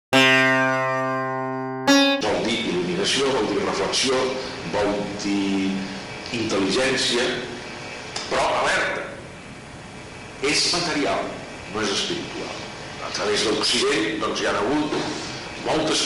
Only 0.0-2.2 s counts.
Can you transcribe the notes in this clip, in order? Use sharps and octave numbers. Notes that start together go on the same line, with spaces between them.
C3
C#4